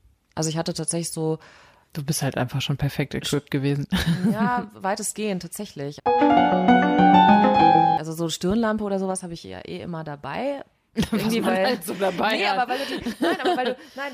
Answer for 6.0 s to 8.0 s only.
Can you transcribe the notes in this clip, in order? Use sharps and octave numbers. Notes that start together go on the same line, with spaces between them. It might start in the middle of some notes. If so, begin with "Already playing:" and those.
B3 G#5
D4
F5
F#3 F#5
F#3
B3 F#5
D4
F#3 G5
F#3 A5
G#3 G#5
C4
G#5
E3 G5
E3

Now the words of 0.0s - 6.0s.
Also ich hatte tatsächlich so Du bist halt einfach schon perfekt equipped gewesen. Ja, weitestgehend tatsächlich.